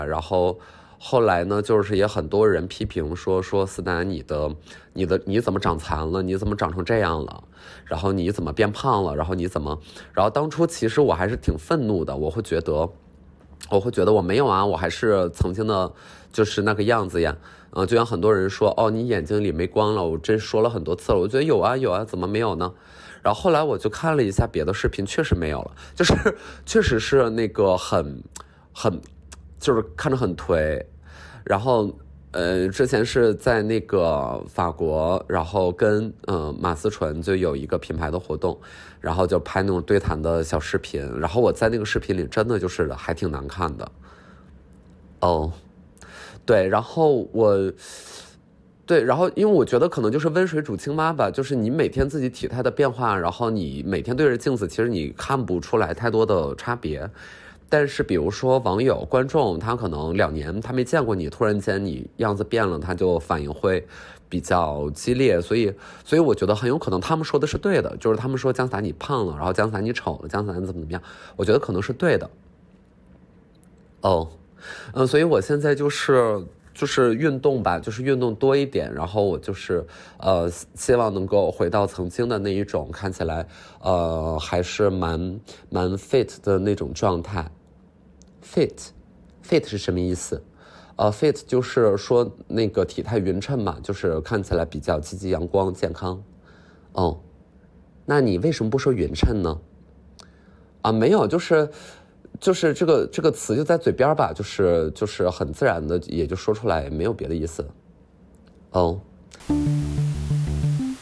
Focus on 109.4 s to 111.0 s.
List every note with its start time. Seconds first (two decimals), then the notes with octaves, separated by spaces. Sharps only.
109.49 D2 D4
109.66 D3
109.82 D2
109.98 D3
110.14 D2
110.30 D3
110.47 D2
110.63 D3
110.79 C4